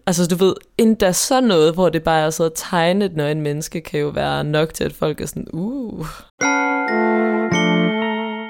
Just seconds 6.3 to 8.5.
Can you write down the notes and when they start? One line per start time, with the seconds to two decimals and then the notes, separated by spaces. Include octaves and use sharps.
6.41 C#4 B4 F#5 A5 B5 F6 C7
6.88 A3 F4 A#6
7.52 F3 A3 D4 A#6 C#7 G7
8.02 A#5